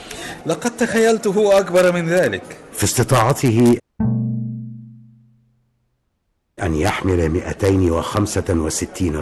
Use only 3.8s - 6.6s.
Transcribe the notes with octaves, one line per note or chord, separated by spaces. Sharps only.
B2 G3 A3